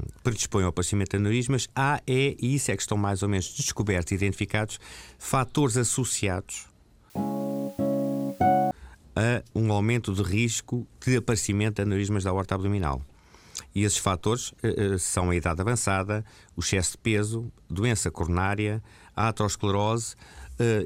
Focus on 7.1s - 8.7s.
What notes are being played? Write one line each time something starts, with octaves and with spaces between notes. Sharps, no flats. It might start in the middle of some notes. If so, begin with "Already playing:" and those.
C#3 G#3 C#4 E4 G#5
C#3 G#3 C#4 E4
C#3 G#3 C#4 E4 F#5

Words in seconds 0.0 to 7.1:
predispõem ao aparecimento de aneurismas. Há, é, e isso é que estão mais ou menos descobertos e identificados, fatores associados